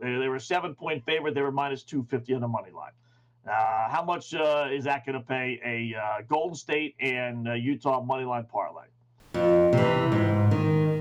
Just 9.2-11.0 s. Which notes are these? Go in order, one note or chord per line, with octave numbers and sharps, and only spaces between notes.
F2
C3 E3
G#2
D#3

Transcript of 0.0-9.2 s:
They, they were seven point favorite. They were minus 250 on the money line. Uh, how much uh, is that going to pay a uh, Golden State and uh, Utah money line parlay?